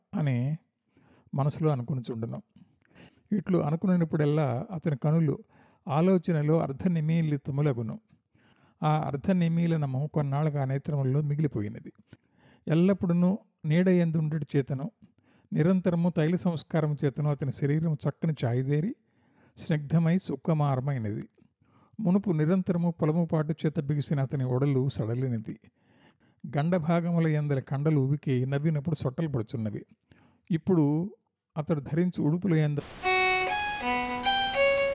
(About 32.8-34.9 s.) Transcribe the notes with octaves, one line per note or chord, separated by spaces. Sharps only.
F#4
G#5
B3
G5
C#5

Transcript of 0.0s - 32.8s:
అని మనసులో అనుకునిచుండును. ఇట్లు అనుకున్నప్పుడల్లా అతని కనులు ఆలోచనలో అర్ధ తుమలగును ఆ అర్ధ నిమీలనము కొన్నాళ్ళుగా నేత్రములలో మిగిలిపోయినది. ఎల్లప్పుడూ నీడయందుండటి చేతను నిరంతరము తైల సంస్కారం చేతను అతని శరీరం చక్కని ఛాయిదేరి స్నిగ్ధమై సుఖమారమైనది. మునుపు నిరంతరము పొలము పాటు చేత బిగిసిన అతని ఒడలు సడలినది. గండభాగముల ఎందల కండలు ఉవికి నవ్వినప్పుడు సొట్టలు పడుచున్నవి. ఇప్పుడు అతడు ధరించి ఉడుపుల